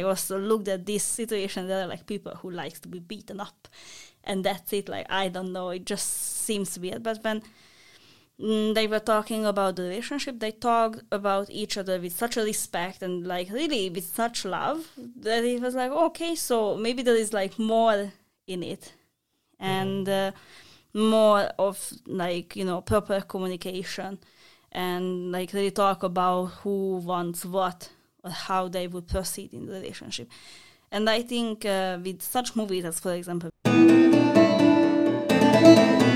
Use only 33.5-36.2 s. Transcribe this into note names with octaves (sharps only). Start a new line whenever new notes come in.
E3 B3
E2 C4
B2 D4
G2 E4
E3 D4
E2
B2
F2 C4
D4
E3 E4
E4
E2 C4
B2 B3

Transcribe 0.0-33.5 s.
also looked at this situation. There are like people who likes to be beaten up, and that's it. Like I don't know, it just seems weird. But when they were talking about the relationship. They talked about each other with such a respect and like really with such love that it was like, okay, so maybe there is like more in it and uh, more of like, you know, proper communication and like really talk about who wants what or how they would proceed in the relationship. And I think uh, with such movies as, for example,